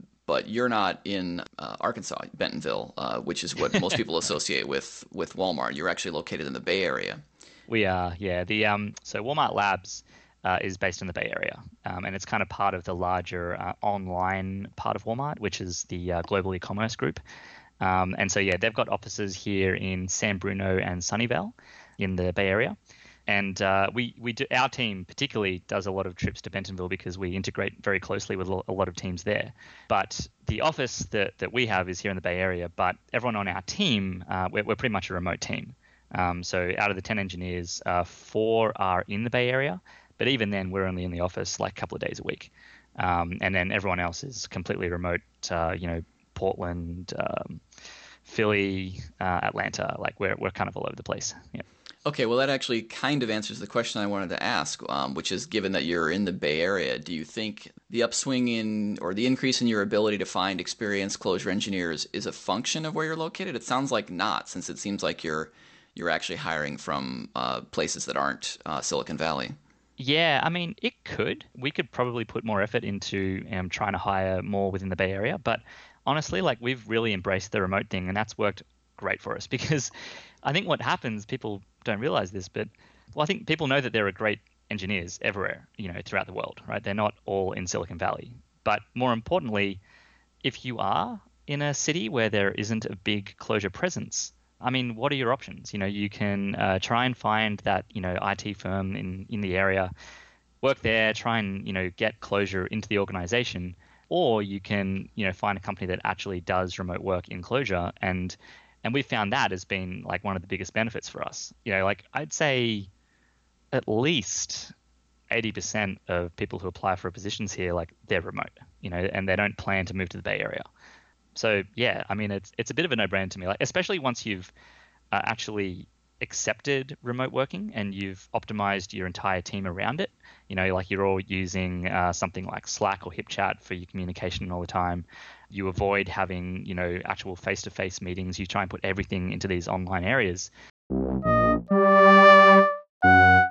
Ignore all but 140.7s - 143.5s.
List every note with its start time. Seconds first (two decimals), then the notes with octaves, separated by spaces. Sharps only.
140.90 C2
141.25 A#1 D#5
141.71 G3 D5
143.04 F#2 F#5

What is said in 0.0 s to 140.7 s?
but you're not in uh, Arkansas, Bentonville, uh, which is what most people associate with with Walmart. You're actually located in the Bay Area. We are, yeah. The um, so Walmart Labs uh, is based in the Bay Area, um, and it's kind of part of the larger uh, online part of Walmart, which is the uh, Global E-commerce Group. Um, and so yeah, they've got offices here in San Bruno and Sunnyvale in the Bay Area and uh, we we do, our team particularly does a lot of trips to Bentonville because we integrate very closely with a lot of teams there. But the office that, that we have is here in the Bay Area, but everyone on our team, uh, we're, we're, pretty much a remote team. Um, so out of the 10 engineers, uh, four are in the Bay Area, but even then, we're only in the office like a couple of days a week. Um, and then everyone else is completely remote, uh, you know, Portland, um, Philly, uh, Atlanta, like we're, we're kind of all over the place. Yeah. Okay, well, that actually kind of answers the question I wanted to ask, um, which is given that you're in the Bay Area, do you think the upswing in or the increase in your ability to find experienced Clojure engineers is a function of where you're located? It sounds like not, since it seems like you're you're actually hiring from uh, places that aren't uh, Silicon Valley. Yeah, I mean, it could. We could probably put more effort into um, trying to hire more within the Bay Area, but honestly, like we've really embraced the remote thing, and that's worked great for us because I think what happens, people don't realize this, but well, I think people know that there are great engineers everywhere, you know, throughout the world, right? They're not all in Silicon Valley. But more importantly, if you are in a city where there isn't a big Clojure presence, I mean, what are your options? You know, you can uh, try and find that, you know, IT firm in, in the area, work there, try and, you know, get Clojure into the organization, or you can, you know, find a company that actually does remote work in Clojure and and we found that has been like one of the biggest benefits for us. You know, like I'd say at least 80% of people who apply for positions here, like they're remote, you know, and they don't plan to move to the Bay Area. So yeah, I mean, it's it's a bit of a no-brainer to me. Like especially once you've uh, actually accepted remote working and you've optimized your entire team around it. You know, like you're all using uh, something like Slack or HipChat for your communication all the time. You avoid having, you know, actual face-to-face meetings. You try and put everything into these online areas,